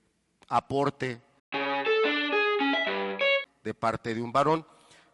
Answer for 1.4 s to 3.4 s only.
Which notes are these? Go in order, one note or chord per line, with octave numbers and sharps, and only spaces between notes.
C#3
A4
D4
G#4
C#4
E5
G2
C#5